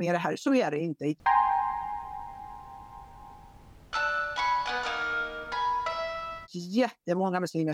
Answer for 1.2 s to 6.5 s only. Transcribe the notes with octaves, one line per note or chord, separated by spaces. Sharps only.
G5 G#5 A#5 C6
D5 A5 E6 F#6
G#5 B5 C#6
B3 F#5 G#5
A#3 D#4 A#4
G#5 A#5 B5
E5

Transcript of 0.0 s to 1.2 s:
med det här. Så är det inte.